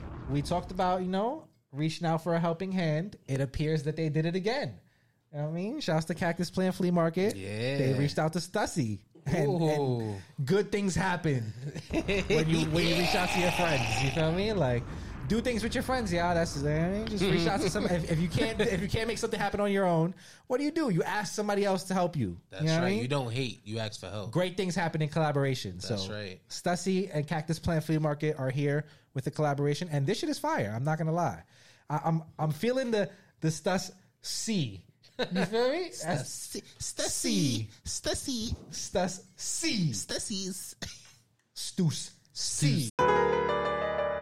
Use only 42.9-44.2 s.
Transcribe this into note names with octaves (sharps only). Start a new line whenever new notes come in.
D2 D3 F#3 B4
G#4
A#4
B4
D5
D5
D#5
D5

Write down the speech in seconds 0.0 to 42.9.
We talked about you know reaching out for a helping hand. It appears that they did it again. You know what I mean, shouts to Cactus Plant Flea Market. Yeah. they reached out to Stussy, and, and good things happen when you when you reach out to your friends. You feel me? Like do things with your friends, yeah. That's you know what I mean. Just reach out to some. If, if you can't if you can't make something happen on your own, what do you do? You ask somebody else to help you. That's You know what I right. mean? You don't hate. You ask for help. great things happen in collaboration. That's so right. Stussy and Cactus Plant Flea Market are here with the collaboration, and this shit is fire. I'm not gonna lie. I, I'm I'm feeling the the Stuss C. You feel me? Stussy. Stussy. Stussy. Stussy. C. Stussies. Stus C.